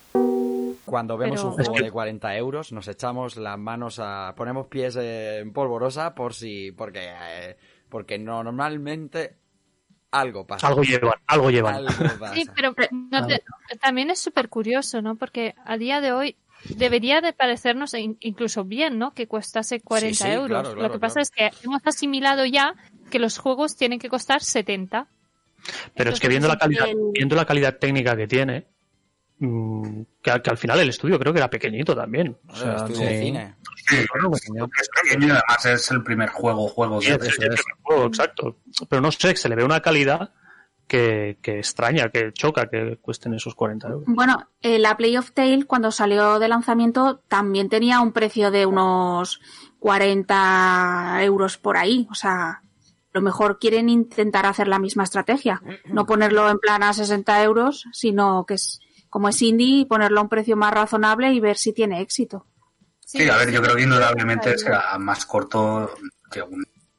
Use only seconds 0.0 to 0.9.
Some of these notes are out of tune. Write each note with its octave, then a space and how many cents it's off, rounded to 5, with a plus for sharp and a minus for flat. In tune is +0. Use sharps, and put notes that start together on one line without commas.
B3 +0 G4 -40 A#4 +15